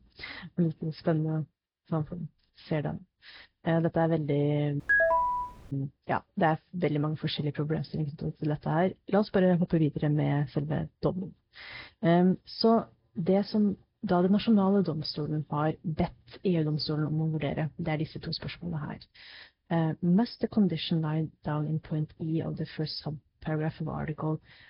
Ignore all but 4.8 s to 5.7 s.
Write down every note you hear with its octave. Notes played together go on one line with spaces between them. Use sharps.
G#6
E5
B5